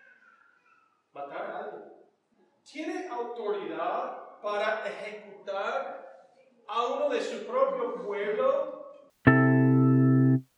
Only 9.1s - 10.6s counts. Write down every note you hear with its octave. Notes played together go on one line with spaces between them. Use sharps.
C3 E4 A4